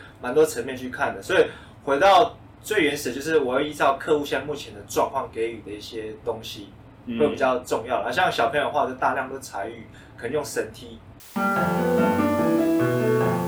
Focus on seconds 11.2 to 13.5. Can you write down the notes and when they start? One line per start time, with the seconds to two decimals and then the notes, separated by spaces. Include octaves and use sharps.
11.36 G3
11.56 F2
11.77 B3
11.98 G2
12.18 D4
12.39 E3
12.58 E4
12.79 B2
13.00 A3
13.21 F2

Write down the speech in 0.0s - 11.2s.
蛮多层面去看的。所以回到最原始，就是我要依照客户现在目前的状况给予的一些东西，会比较重要。啊，像小朋友的话，就大量的采育，可能用绳梯。